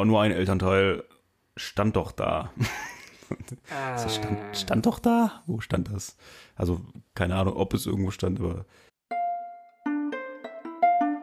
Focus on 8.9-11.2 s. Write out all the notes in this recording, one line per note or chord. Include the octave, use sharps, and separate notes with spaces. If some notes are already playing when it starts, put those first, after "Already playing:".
F5
D4
C5
E5
E4
F5
D4